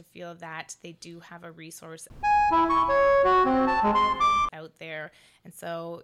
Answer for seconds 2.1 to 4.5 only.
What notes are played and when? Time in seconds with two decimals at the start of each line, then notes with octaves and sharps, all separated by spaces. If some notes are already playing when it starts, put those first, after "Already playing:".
2.23 G#5
2.52 E4
2.70 C#6
2.89 C#5
3.24 F#4
3.45 C4
3.67 A5
3.83 G#3
3.95 C6
4.20 D6